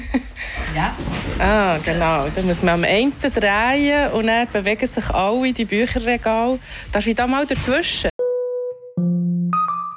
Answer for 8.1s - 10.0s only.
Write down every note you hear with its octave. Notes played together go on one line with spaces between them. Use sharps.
B4
F3
D#6
D6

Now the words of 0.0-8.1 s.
ja. Ah, genau. Dann muss man am einen drehen und dann bewegen sich alle die Bücherregal. Darf ich da mal dazwischen?